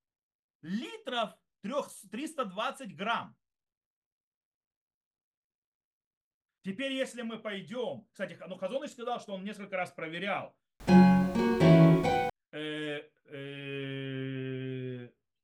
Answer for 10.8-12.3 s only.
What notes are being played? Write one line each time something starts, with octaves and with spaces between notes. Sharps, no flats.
C#3 F#3 F4 G#5
A#3 F#4
D#3 E3 C#4 E4 F#4 A4
B4 F#5 G5